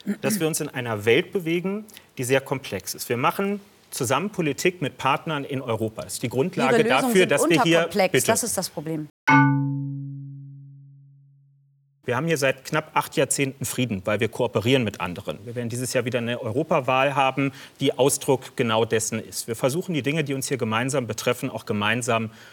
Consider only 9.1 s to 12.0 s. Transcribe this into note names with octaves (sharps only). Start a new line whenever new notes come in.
C#3 C#4 A5 F#6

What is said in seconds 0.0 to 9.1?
dass wir uns in einer Welt bewegen, die sehr komplex ist. Wir machen zusammen Politik mit Partnern in Europa. Das ist die Grundlage dafür, dass wir hier bitte, Das ist das Problem.